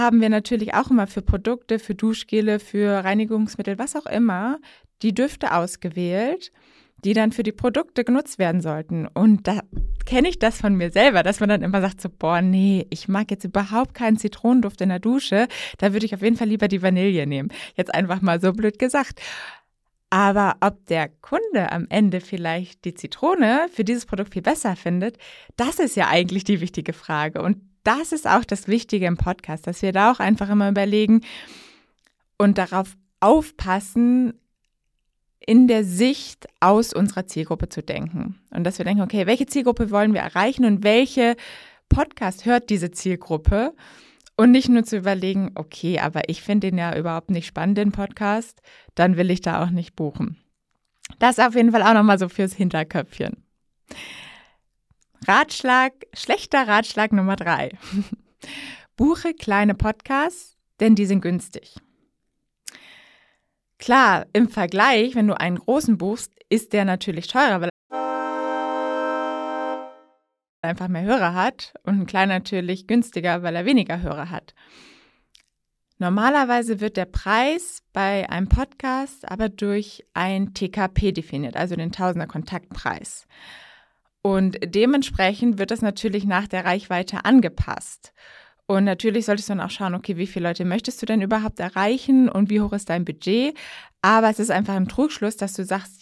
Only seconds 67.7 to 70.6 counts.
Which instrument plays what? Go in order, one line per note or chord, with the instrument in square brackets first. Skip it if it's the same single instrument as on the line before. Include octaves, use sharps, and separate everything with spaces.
[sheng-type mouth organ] C4 D#4 A4 C5 G5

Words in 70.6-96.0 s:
er einfach mehr Hörer hat und ein kleiner natürlich günstiger, weil er weniger Hörer hat. Normalerweise wird der Preis bei einem Podcast aber durch ein TKP definiert, also den Tausender Kontaktpreis. Und dementsprechend wird das natürlich nach der Reichweite angepasst. Und natürlich solltest du dann auch schauen, okay, wie viele Leute möchtest du denn überhaupt erreichen und wie hoch ist dein Budget? Aber es ist einfach ein Trugschluss, dass du sagst,